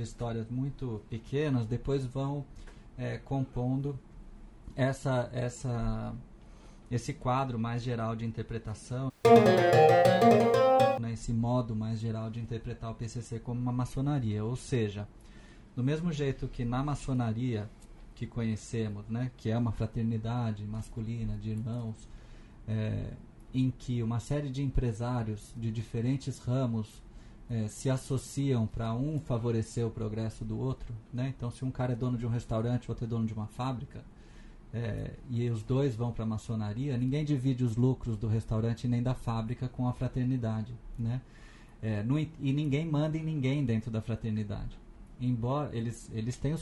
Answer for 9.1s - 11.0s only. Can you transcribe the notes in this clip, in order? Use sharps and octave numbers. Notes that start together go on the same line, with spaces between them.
A#3
G#3
F#3
F3
D#3
F3
F#3
A#3
G#3
A#3
C4
C#4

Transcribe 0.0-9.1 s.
histórias muito pequenas depois vão é, compondo essa, essa, esse quadro mais geral de interpretação,